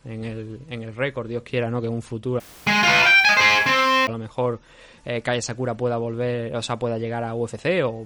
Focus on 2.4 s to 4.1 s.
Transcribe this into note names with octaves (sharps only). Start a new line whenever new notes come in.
G#3
F4 B4
F5 G5
D#5 G#5
G#4 C5
C4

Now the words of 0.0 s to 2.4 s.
en el, en el récord, Dios quiera, ¿no? Que en un futuro